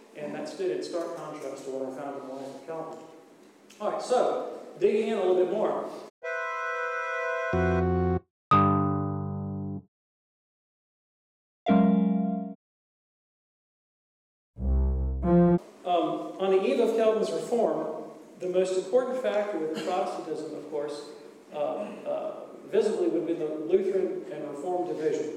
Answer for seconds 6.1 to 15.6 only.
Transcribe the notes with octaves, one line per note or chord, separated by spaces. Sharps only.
B4 C5 E5
F2 F#4
G2 D3 D#6
F#3 G#3 C#4 A#4 E5 F5
C2
F3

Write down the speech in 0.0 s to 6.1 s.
And that stood in stark contrast to what I found in the life of Calvin. All right, so digging in a little bit more.